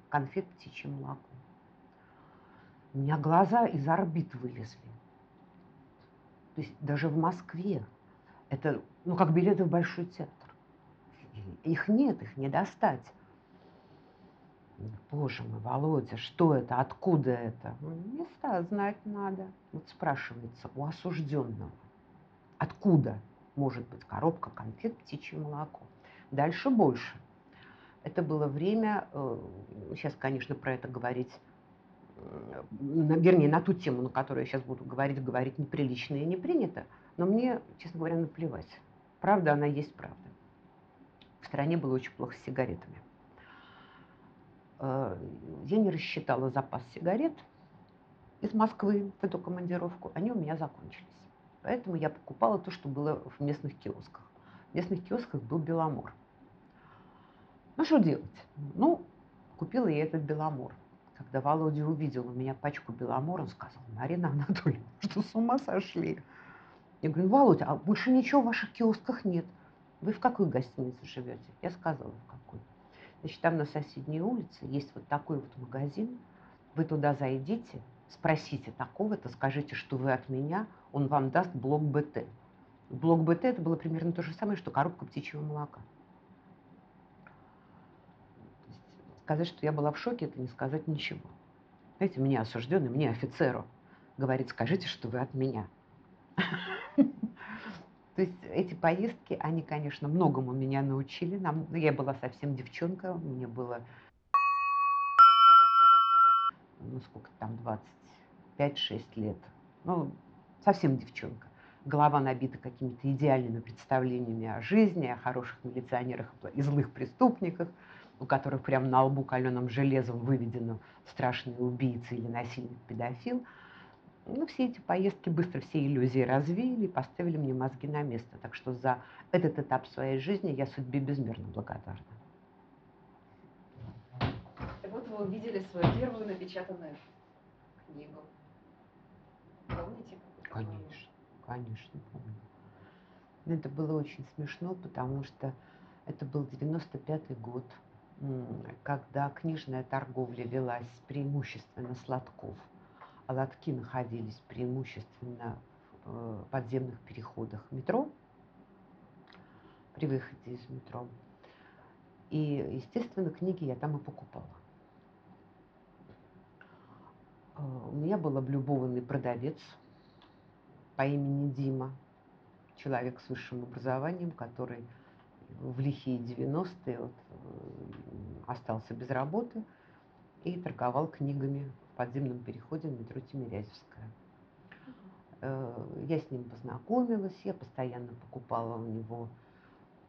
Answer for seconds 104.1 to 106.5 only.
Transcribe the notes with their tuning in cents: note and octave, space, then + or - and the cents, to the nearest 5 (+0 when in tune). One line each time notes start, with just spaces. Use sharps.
C#6 +30
E6 +45